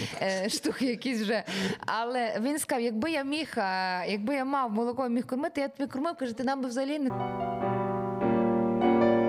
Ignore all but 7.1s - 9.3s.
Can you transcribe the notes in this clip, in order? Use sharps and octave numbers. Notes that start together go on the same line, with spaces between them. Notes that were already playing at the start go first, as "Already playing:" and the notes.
Already playing: B2 G3 B3
F#5
F5
B2 G3 B3
A#2 G3 A#3 C#4
A#2 G3 A#3 C#4 F#5
D5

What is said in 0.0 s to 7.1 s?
е, штуки якісь вже. Але він сказав, якби я міг, якби я мав молоко міг кормити, я тобі кормив, каже, ти нам би взагалі не